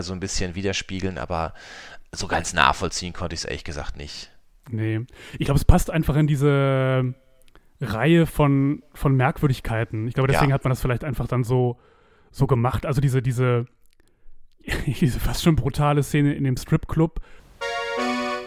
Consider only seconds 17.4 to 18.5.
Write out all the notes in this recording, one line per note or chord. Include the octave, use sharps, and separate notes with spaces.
A#4 C#5 F5 A#5
B3 F#4 D5 C#6 C#7 D#7